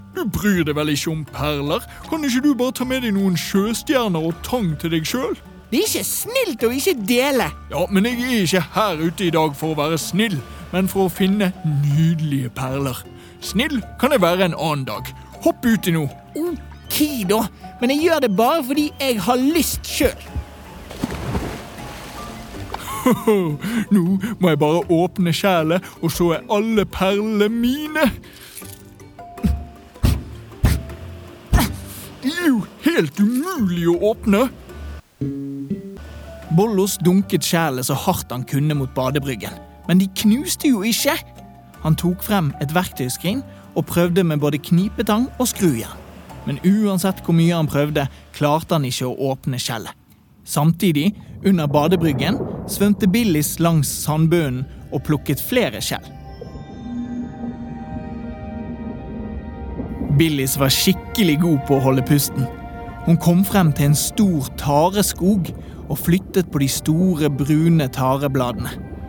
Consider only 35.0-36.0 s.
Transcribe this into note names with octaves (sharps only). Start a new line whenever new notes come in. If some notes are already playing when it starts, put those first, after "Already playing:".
C#3
G3